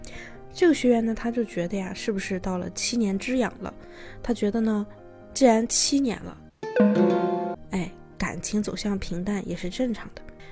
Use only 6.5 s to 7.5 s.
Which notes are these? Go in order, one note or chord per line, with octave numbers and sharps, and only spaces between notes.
A4
G#3 B4
F3 F#3
F4